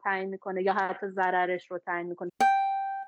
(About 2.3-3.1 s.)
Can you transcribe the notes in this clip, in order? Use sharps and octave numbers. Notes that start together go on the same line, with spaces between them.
G5